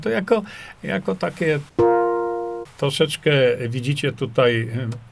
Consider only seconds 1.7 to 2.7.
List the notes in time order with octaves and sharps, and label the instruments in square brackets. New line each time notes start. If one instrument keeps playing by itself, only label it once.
[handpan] F4 A#4